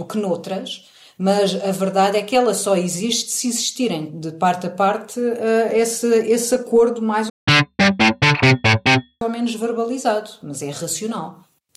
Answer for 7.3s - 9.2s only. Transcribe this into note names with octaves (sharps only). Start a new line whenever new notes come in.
D3
G2
A2
D3
C3
A2
C3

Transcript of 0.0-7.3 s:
que noutras, mas a verdade é que ela só existe se existirem de parte a parte uh, esse, esse acordo mais